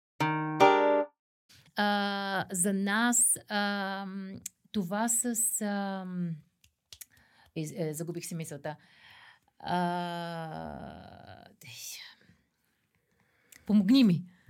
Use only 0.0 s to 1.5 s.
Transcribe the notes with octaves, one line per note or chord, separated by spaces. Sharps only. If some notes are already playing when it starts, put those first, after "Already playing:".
D#3
G#3 D4 G4 A#4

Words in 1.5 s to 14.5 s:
А, за нас а, това с... А, е, загубих си мисълта. А... Помогни ми.